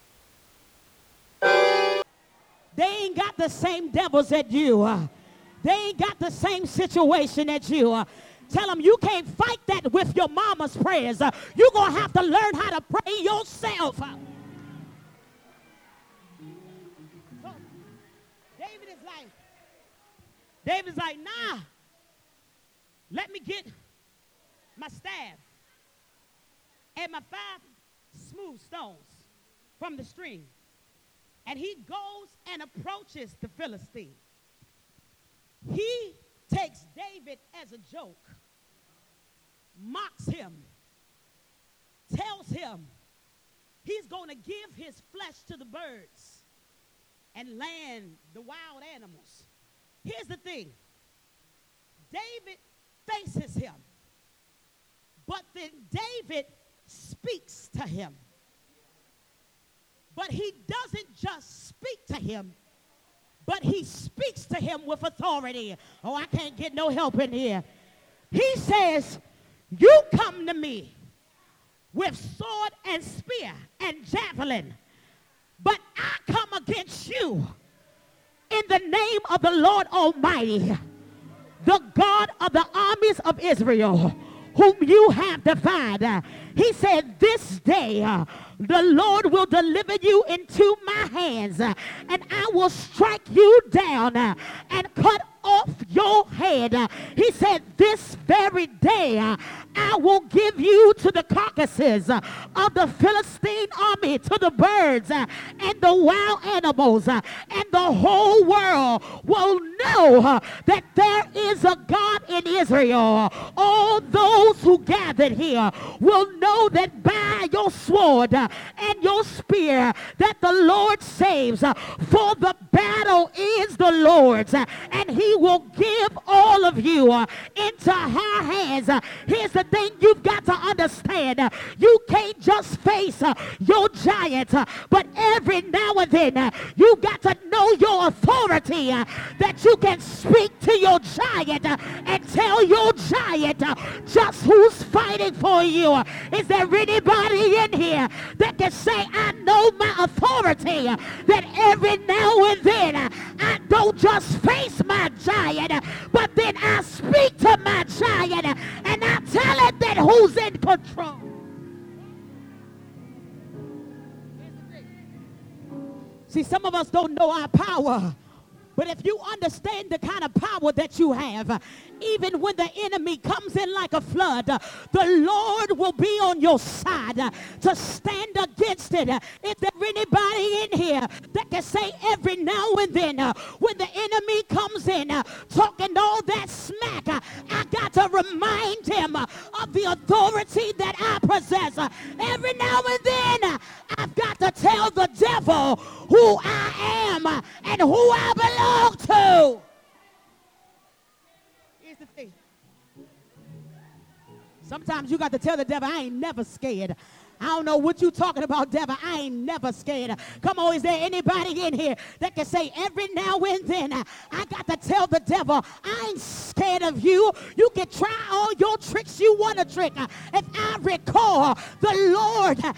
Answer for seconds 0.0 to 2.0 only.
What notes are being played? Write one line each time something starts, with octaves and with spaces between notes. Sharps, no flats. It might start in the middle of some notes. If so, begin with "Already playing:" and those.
G3 F#4 G#4 B4 C#5 D5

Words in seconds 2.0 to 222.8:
they ain't got the same devils that you. Uh, they ain't got the same situation that you. Uh, Tell them you can't fight that with your mama's prayers. Uh, you're going to have to learn how to pray yourself. Uh, so David is like, David's like, nah, let me get my staff and my five smooth stones from the stream. And he goes and approaches the Philistine. He takes David as a joke mocks him, tells him he's going to give his flesh to the birds and land the wild animals. Here's the thing David faces him. But then David speaks to him. But he doesn't just speak to him, but he speaks to him with authority. Oh, I can't get no help in here. He says, You come to me with sword and spear and javelin, but I come against you in the name of the Lord Almighty, the God of the armies of Israel, whom you have defied. He said, This day uh, the Lord will deliver you into my hands, uh, and I will strike you down uh, and cut off your head. He said, This very day I will give you to the carcasses uh, of the Philistine army, to the birds uh, and the wild animals, uh, and the whole world will know that there is a God in Israel. All those who gathered here will know that by your sword and your spear that the Lord saves. For the battle is the Lord's, and he will give all of you uh, into her hands. Uh, here's the thing you've got to understand. Uh, you can't just face uh, your giant, uh, but every now and then uh, you got to know your authority that you can speak to your giant and tell your giant just who's fighting for you. Is there anybody in here that can say, I know my authority, that every now and then I don't just face my giant, See, some of us don't know our power. But if you understand the kind of power that you have, even when the enemy comes in like a flood, the Lord will be on your side to stand against it. Is there anybody in here that can say every now and then when the enemy comes in talking all that smack, I got to remind him of the authority that I possess. Every now and then I've got to tell the devil who I am and who I belong to. Here's the thing. Sometimes you got to tell the devil, I ain't never scared. I don't know what you're talking about, devil. I ain't never scared. Come on, is there anybody in here that can say every now and then, I got to tell the devil, I ain't scared of you. You can try all your tricks you want to trick. If I recall, the Lord